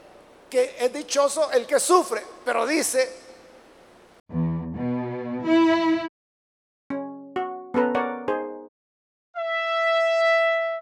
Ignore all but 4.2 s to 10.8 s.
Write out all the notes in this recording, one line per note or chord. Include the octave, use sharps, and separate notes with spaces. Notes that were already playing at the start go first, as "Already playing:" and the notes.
E2
B2
E4
C#4
F#4
B3 C#4 A4 B4 A#5
A#4 C#5 D5 F#5
D#4 G#4 C5
E5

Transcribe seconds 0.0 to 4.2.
que es dichoso el que sufre, pero dice